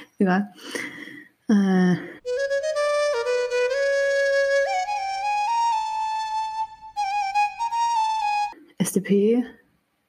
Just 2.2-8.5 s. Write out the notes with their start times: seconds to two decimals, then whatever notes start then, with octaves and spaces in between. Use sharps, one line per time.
2.25 B4
2.37 C#5
2.49 C#5
2.62 D#5
2.75 D5
3.14 A#4
3.25 B4
3.50 B4
3.69 C5
3.74 C#5
4.66 G5
4.74 F#5
4.86 G#5
4.98 G5
5.23 G#5
5.48 A#5
5.72 A5
6.97 G#5
7.04 G5
7.12 G#5
7.22 G5
7.34 G#5
7.59 A#5
7.71 A#5
7.96 A5
8.22 G#5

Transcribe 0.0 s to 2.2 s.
Egal. Äh,